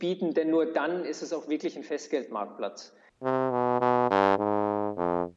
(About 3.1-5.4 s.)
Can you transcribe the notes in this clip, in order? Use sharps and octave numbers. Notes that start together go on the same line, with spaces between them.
C3
B2
B2
G2
G#2
F2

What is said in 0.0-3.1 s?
bieten, denn nur dann ist es auch wirklich ein Festgeldmarktplatz.